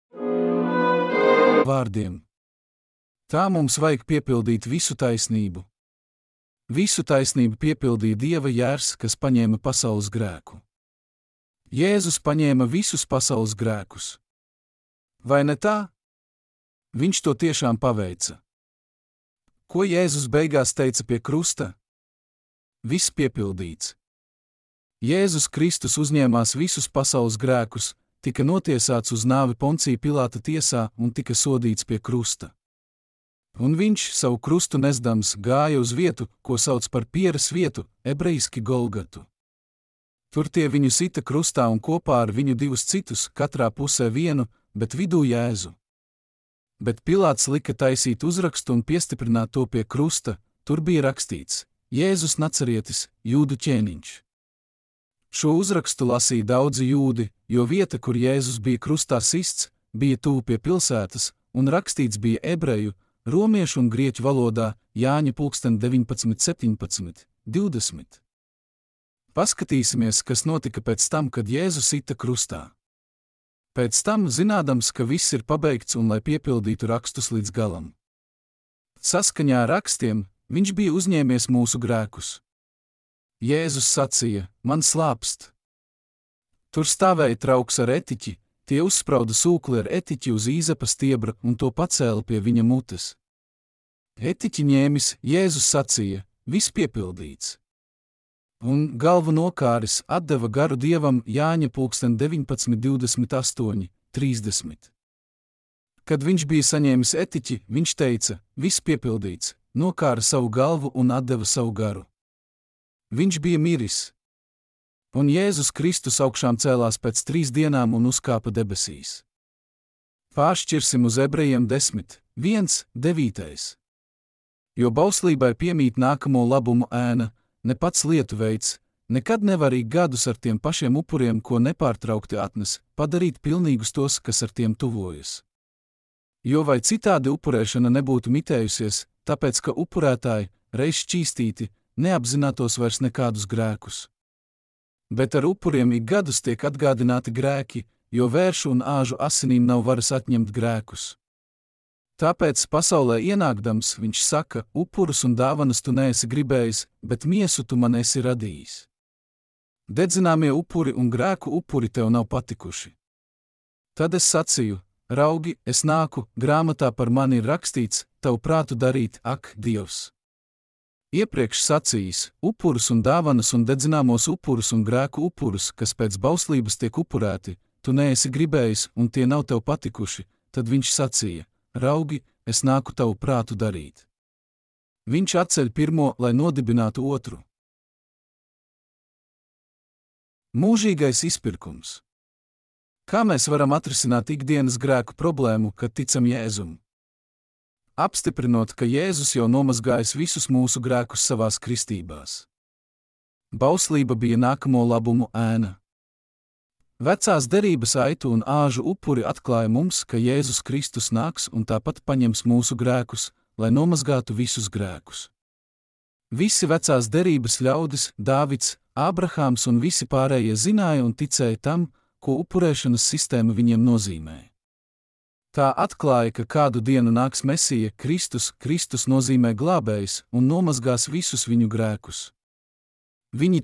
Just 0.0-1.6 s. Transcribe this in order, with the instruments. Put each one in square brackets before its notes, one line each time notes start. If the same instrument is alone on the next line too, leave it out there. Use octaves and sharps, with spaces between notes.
[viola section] F3 B3 D4 G#4
B4
D#3 G#3 B3 D4 C5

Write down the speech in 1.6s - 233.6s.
vārdiem. Tā mums vajag piepildīt visu taisnību. Visu taisnību piepildīja Dieva jērs, kas paņēma pasaules grēku. Jēzus paņēma visus pasaules grēkus. Vai ne tā? Viņš to tiešām paveica. Ko Jēzus beigās teica pie krusta? Viss piepildīts. Jēzus Kristus uzņēmās visus pasaules grēkus, tika notiesāts uz nāvi Poncija Pilāta tiesā un tika sodīts pie krusta un viņš savu krustu nesdams gāja uz vietu, ko sauc par pieras vietu, ebrejiski Golgatu. Tur tie viņu sita krustā un kopā ar viņu divus citus, katrā pusē vienu, bet vidū jēzu. Bet Pilārs lika taisīt uzrakstu un piestiprināt to pie krusta, tur bija rakstīts: Jēzus Nacerietis, jūdu ķēniņš. Šo uzrakstu lasīja daudzi jūdi, jo vieta, kur Jēzus bija krustā sists, bija tuvu pie pilsētas, un rakstīts bija ebreju, Romiešu un grieķu valodā Jāņa pulksten 19, 17, 20. Paskatīsimies, kas notika pēc tam, kad Jēzus sita krustā. Pēc tam, zinādams, ka viss ir pabeigts un lai piepildītu rakstus līdz galam. Saskaņā ar rakstiem viņš bija uzņēmies mūsu grēkus. Jēzus sacīja: Man slāpst! Tur stāvēja trauks ar etiķi, Tie uzsprauda sūkli ar etiķi uz īzapa stiebra un to pacēla pie viņa mutes. Etiķi ņēmis, Jēzus sacīja: Viss piepildīts. Un galvu nokāris atdeva garu dievam Jāņa pulksten 19, 28, 30. Kad viņš bija saņēmis etiķi, viņš teica: Viss piepildīts, nokāra savu galvu un atdeva savu garu. Viņš bija miris, un Jēzus Kristus augšām cēlās pēc trīs dienām un uzkāpa debesīs. Pāršķirsim uz ebrejiem 10, 1, 9. Jo bauslībai piemīt nākamo labumu ēna, ne pats lietu veids, nekad nevar arī gadus ar tiem pašiem upuriem, ko nepārtraukti atnes, padarīt pilnīgus tos, kas ar tiem tuvojas. Jo vai citādi upurēšana nebūtu mitējusies, tāpēc ka upurētāji, reiz šķīstīti, neapzinātos vairs nekādus grēkus bet ar upuriem ik gadus tiek atgādināti grēki, jo vēršu un āžu asinīm nav varas atņemt grēkus. Tāpēc pasaulē ienākdams viņš saka: upurus un dāvanas tu neesi gribējis, bet miesu tu man esi radījis. Dedzināmie upuri un grēku upuri tev nav patikuši. Tad es sacīju: Raugi, es nāku, grāmatā par mani ir rakstīts, tavu prātu darīt, ak, Dievs! Iepriekš sacījis: upurus un dāvanas un dedzināmos upurus un grēku upurus, kas pēc bauslības tiek upurēti, tu neesi gribējis un tie nav tev patikuši, tad viņš sacīja: Raugi, es nāku tavu prātu darīt. Viņš atceļ pirmo, lai nodibinātu otru. Mūžīgais izpirkums. Kā mēs varam atrisināt ikdienas grēku problēmu, kad ticam Jēzum? Apstiprinot, ka Jēzus jau nomazgājis visus mūsu grēkus savās kristībās. Bauslība bija nākamo labumu ēna. Vecās derības aitu un āžu upuri atklāja mums, ka Jēzus Kristus nāks un tāpat paņems mūsu grēkus, lai nomazgātu visus grēkus. Visi vecās derības ļaudis, Dāvids, Ābrahāms un visi pārējie zināja un ticēja tam, ko upurēšanas sistēma viņiem nozīmē. Tā atklāja, ka kādu dienu nāks Mesija, Kristus, Kristus nozīmē glābējs un nomazgās visus viņu grēkus. Viņi